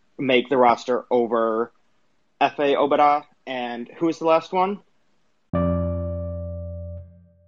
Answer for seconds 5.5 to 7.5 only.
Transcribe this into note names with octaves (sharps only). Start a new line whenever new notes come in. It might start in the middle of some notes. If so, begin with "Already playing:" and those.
F2 D5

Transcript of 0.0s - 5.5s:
make the roster over Efe Obada. And who was the last one?